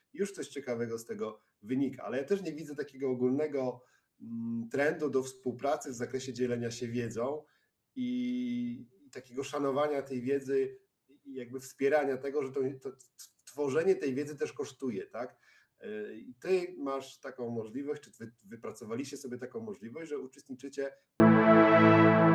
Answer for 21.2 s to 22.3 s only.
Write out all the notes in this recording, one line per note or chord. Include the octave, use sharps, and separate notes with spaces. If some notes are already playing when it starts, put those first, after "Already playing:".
Already playing: A2 E3 A3 E4
E5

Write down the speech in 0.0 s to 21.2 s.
Już coś ciekawego z tego wynika, ale ja też nie widzę takiego ogólnego mm, trendu do współpracy w zakresie dzielenia się wiedzą i takiego szanowania tej wiedzy i jakby wspierania tego, że to, to tworzenie tej wiedzy też kosztuje, tak? E, I ty masz taką możliwość, czy wy, wypracowaliście sobie taką możliwość, że uczestniczycie w